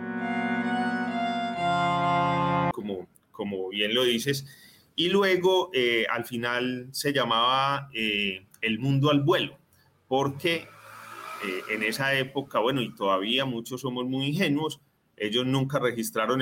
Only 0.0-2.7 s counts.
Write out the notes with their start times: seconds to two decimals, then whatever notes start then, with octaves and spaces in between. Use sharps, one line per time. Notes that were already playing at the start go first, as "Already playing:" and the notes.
Already playing: A#2 F#3 B3
0.20 F5
0.66 F#5
1.11 F5
1.56 F2 C#3 F3 F5
2.03 F5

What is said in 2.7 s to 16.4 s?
como, como bien lo dices, y luego eh, al final se llamaba El Mundo al Vuelo, porque eh, en esa época, bueno, y todavía muchos somos muy ingenuos, ellos nunca registraron